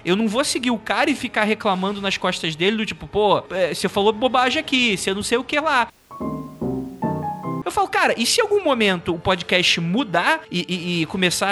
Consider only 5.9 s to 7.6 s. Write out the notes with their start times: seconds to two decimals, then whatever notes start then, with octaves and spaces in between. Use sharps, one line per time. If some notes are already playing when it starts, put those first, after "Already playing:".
6.11 C#6
6.20 C2 C3 D#3 A3 C#4 C6
6.61 C2 C3 F#3
7.02 F#2 D#3 A3 A5
7.23 G#5
7.43 C3 E3 C6